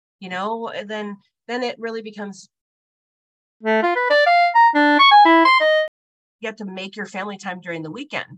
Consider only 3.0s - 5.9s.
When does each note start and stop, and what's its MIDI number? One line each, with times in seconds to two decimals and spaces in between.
3.63 3.81 57
3.83 3.93 65
3.96 4.08 71
4.10 4.25 74
4.27 4.48 77
4.55 4.68 82
4.74 4.99 62
4.99 5.10 85
5.11 5.20 80
5.25 5.42 64
5.45 5.57 84
5.60 5.82 75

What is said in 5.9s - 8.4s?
you have to make your family time during the weekend.